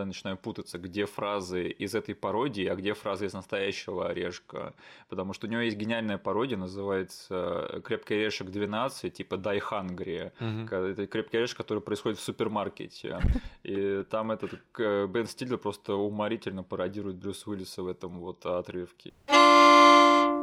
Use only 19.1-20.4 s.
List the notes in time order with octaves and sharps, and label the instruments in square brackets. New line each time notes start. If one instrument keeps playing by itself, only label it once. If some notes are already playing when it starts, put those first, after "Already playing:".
[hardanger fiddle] D4 F4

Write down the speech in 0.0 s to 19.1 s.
начинаю путаться, где фразы из этой пародии, а где фразы из настоящего орешка. Потому что у него есть гениальная пародия, называется э, «Крепкий орешек 12», типа «Die Hungry». Угу. Это крепкий орешек, который происходит в супермаркете. И там этот Бен Стиллер просто уморительно пародирует Брюс Уиллиса в этом вот отрывке.